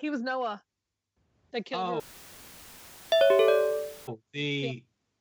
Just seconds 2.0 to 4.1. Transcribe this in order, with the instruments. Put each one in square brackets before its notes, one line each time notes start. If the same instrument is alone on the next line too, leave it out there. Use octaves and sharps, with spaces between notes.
[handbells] E5
C#5
G4
A4
D5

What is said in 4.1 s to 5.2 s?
Oh, the